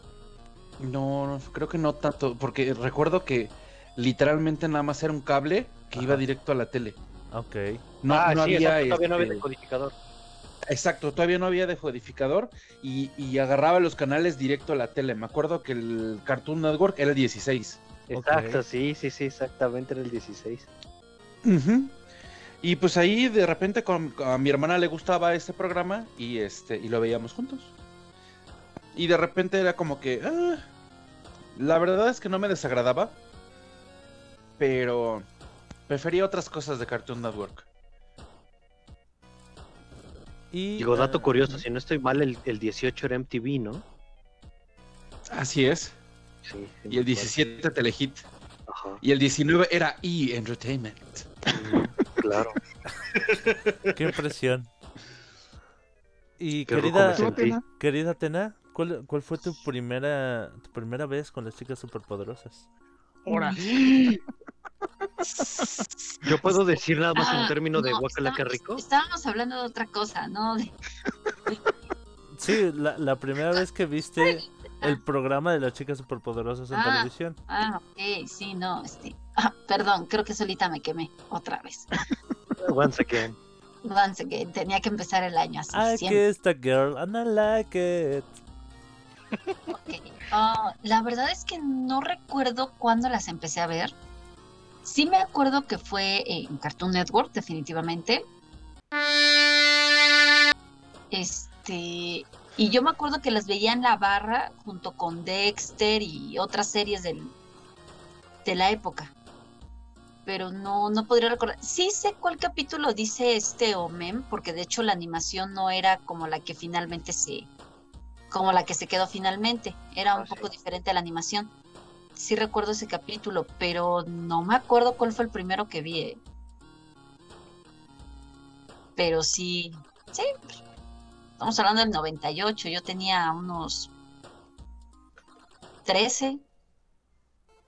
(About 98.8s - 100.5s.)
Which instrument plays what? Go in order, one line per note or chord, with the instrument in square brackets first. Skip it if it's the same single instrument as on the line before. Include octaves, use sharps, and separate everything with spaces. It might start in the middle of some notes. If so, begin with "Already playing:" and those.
[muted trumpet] D4